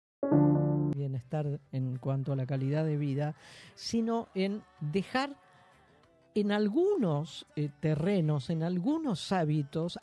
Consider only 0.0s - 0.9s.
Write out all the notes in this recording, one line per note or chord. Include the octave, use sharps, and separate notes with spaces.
C#4
D2 D3 F3 D4
D4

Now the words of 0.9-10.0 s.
bienestar en cuanto a la calidad de vida, sino en dejar en algunos eh, terrenos, en algunos hábitos,